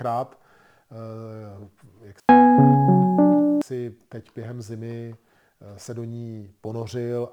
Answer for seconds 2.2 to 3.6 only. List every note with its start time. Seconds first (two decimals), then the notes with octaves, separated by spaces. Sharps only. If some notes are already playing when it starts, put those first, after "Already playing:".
2.29 B3 G#5
2.58 C#3
2.88 F#3
3.18 D4